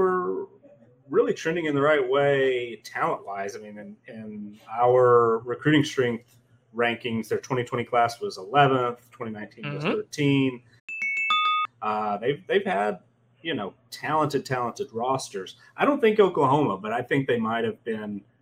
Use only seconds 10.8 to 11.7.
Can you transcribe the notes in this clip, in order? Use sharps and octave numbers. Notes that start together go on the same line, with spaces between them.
E7
C#7
E7
D#6
D#6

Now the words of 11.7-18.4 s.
Uh, they've they've had you know talented, talented rosters. I don't think Oklahoma, but I think they might have been